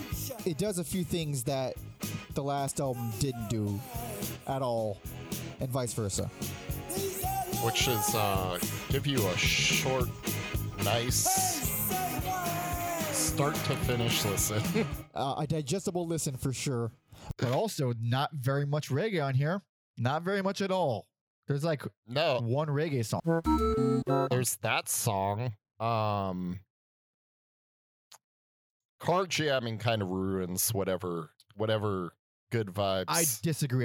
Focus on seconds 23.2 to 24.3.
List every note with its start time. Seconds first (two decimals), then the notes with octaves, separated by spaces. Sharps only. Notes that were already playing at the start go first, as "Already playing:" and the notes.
23.25 E3
23.45 C#2 A#3 D#4 E6
23.59 A4
23.77 C3 A#3 C4
24.07 C#3 F#4 C5 E6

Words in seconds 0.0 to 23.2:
it does a few things that the last album didn't do at all, and vice versa. which is uh give you a short, nice start to finish listen. Uh, a digestible listen for sure. But also not very much reggae on here. Not very much at all. There's like no, one reggae song.